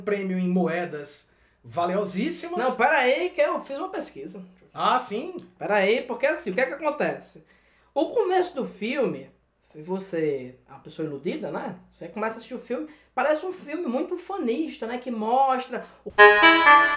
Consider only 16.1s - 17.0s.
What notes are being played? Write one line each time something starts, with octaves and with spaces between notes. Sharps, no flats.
G#3
E4
D4